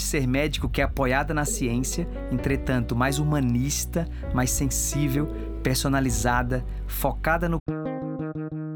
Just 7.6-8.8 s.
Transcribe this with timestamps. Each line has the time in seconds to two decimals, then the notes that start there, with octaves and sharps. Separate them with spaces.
7.68 D#3
7.85 C4
8.02 D#3
8.19 D#3
8.35 D#3
8.52 D#3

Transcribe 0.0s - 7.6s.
ser médico que é apoiada na ciência, entretanto, mais humanista, mais sensível, personalizada, focada no